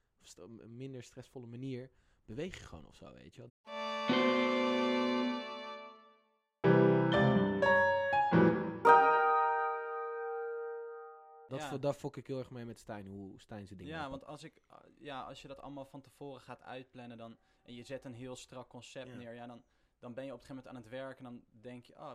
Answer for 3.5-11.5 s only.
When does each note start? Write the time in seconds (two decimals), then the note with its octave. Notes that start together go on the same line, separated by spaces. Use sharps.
3.69 A3 D5
4.09 B3 F#4 C5
6.64 C3 E3 G3
7.12 C#2 C3 D5 A6 G7
7.35 G2
7.62 C#5 A#5
8.13 G#5
8.31 F2 A2 E3 F#3 G3
8.85 A#4 D#5 G5